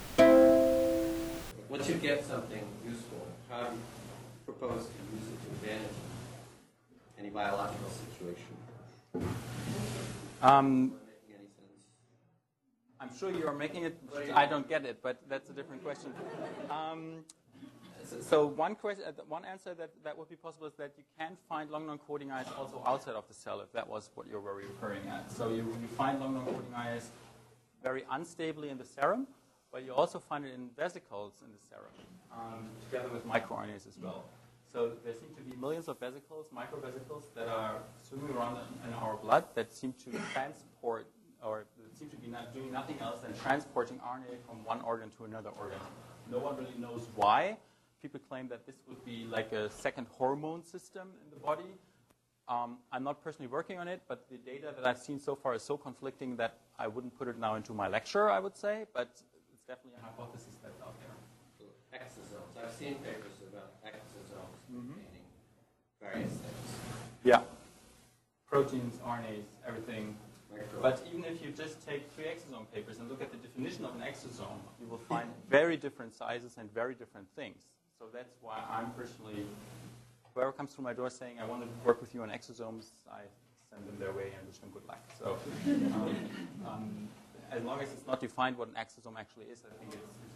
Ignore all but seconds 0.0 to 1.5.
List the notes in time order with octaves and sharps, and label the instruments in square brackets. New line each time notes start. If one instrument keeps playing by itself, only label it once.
[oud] C4 E4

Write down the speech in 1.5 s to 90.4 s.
Once you get something useful, how do you propose to use it to advantage any biological situation? Um, I'm sure you're making it. I don't get it, but that's a different question. Um, so one question, uh, one answer that, that would be possible is that you can find long non-coding RNAs also outside of the cell, if that was what you were referring at. So you, you find long non-coding RNAs very unstably in the serum, but you also find it in vesicles in the serum, um, together with microRNAs as well. So there seem to be millions of vesicles, microvesicles, that are swimming around in our blood that seem to transport, or seem to be not doing nothing else than transporting RNA from one organ to another organ. No one really knows why people claim that this would be like a second hormone system in the body. Um, I'm not personally working on it, but the data that I've seen so far is so conflicting that I wouldn't put it now into my lecture, I would say, but it's definitely a hypothesis that's out there. So exosomes. I've seen papers about exosomes mm-hmm. containing various things. Yeah. Proteins, RNAs, everything. micro. But even if you just take three exosome papers and look at the definition of an exosome, you will find very different sizes and very different things. So that's why I'm personally, whoever comes through my door saying, I want to work with you on exosomes, I send them their way and wish them good luck. So um, um, as long as it's not defined what an exosome actually is, I think it's, it's